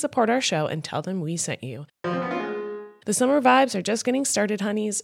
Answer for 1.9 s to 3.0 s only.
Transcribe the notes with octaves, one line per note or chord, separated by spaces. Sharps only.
F3
C4
B3
F4
G#3